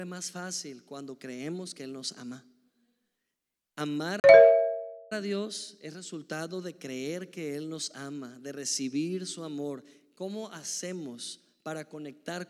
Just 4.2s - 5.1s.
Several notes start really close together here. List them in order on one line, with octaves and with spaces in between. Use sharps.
C#5 E5 A#4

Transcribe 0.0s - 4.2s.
más fácil cuando creemos que Él nos ama. Amar